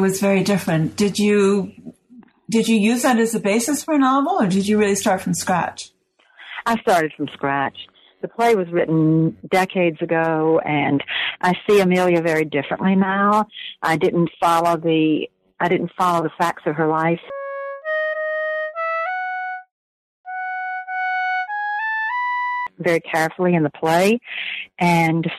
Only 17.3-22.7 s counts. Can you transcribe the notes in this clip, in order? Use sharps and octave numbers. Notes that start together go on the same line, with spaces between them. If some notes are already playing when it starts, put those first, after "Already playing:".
Already playing: C#5
D#5
D#5
E5
F#5
F#5
F#5
G#5
A5
B5